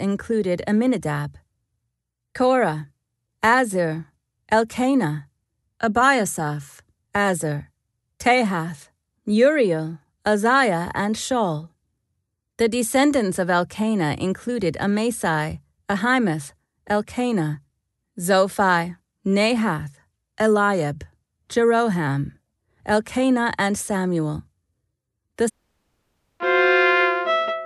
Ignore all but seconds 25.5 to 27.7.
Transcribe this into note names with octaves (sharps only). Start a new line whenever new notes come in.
F4 F#4 C5
E5